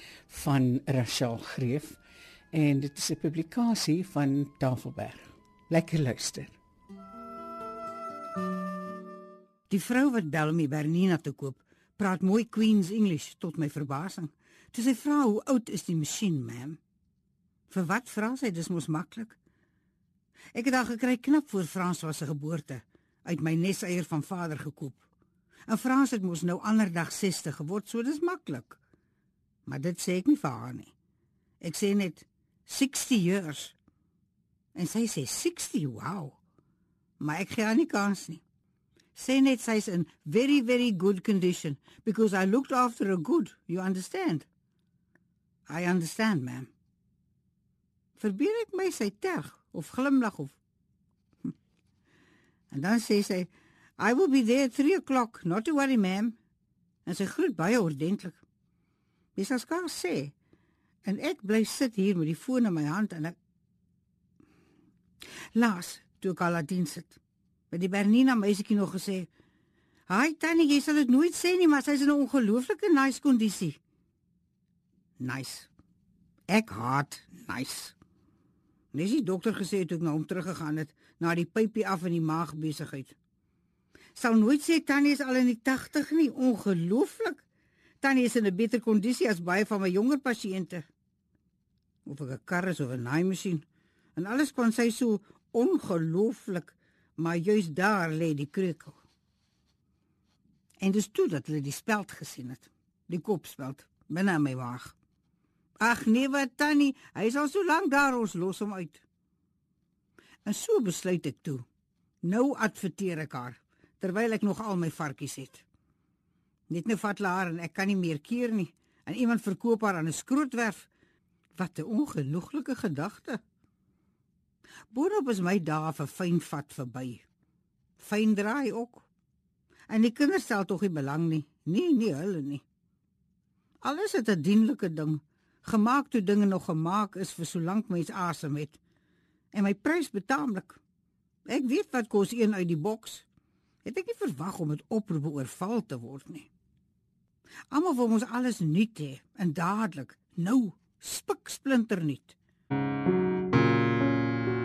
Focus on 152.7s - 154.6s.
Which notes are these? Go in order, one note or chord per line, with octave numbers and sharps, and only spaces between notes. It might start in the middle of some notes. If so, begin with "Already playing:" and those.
Already playing: G#2 C#3
F#3
A#2 C#3
C#4
F#4